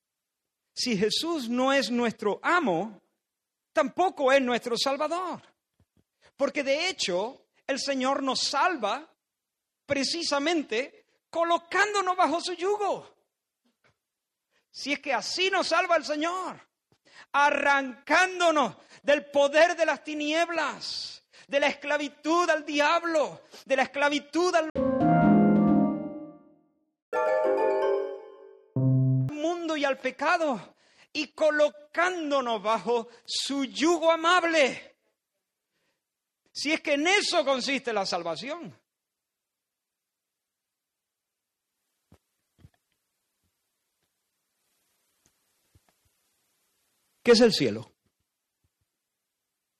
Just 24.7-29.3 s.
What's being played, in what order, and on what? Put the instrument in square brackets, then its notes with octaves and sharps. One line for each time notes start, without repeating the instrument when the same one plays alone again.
[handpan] A#3 C4 C5 C#5
E3 D#4 F5
G#3 D4 F4
D5
C#4 D#4
[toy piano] B4 D#5 G5 A5 D6
C5 D#5 G5 G#5
D4 F4 G4 C5
G4 A4 C5 D#5 A5
G#5
G4 C#5 C6
[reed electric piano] C3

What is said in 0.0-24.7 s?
si Jesús no es nuestro amo, tampoco es nuestro Salvador. Porque de hecho, el Señor nos salva precisamente colocándonos bajo su yugo. Si es que así nos salva el Señor, arrancándonos del poder de las tinieblas, de la esclavitud al diablo, de la esclavitud al